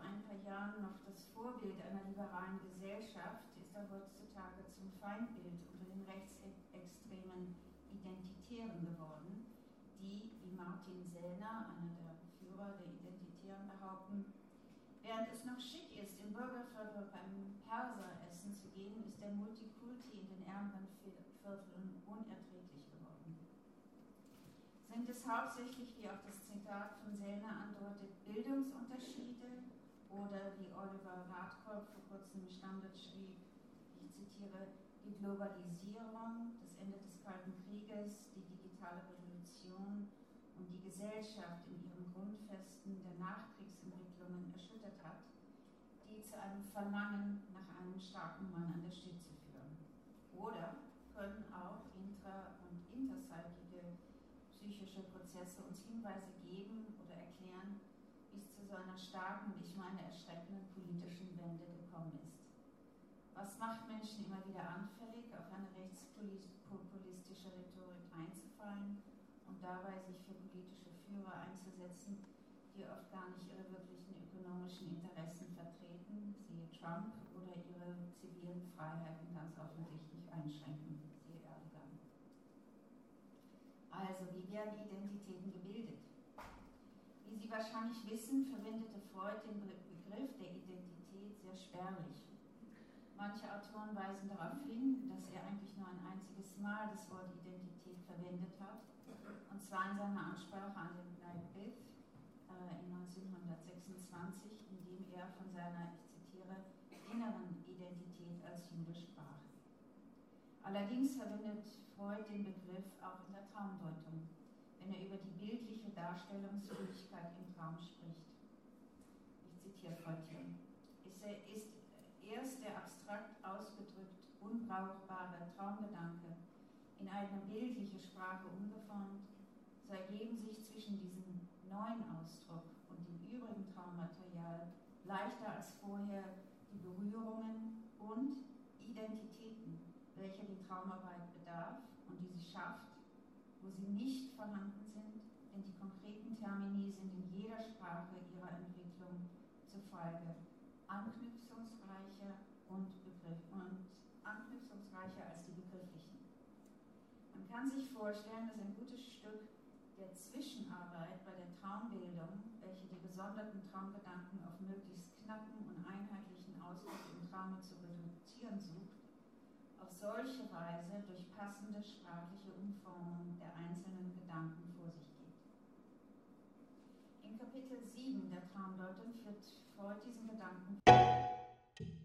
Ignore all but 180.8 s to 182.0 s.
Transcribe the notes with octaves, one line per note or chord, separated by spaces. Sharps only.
E4 F#4 B4 G#5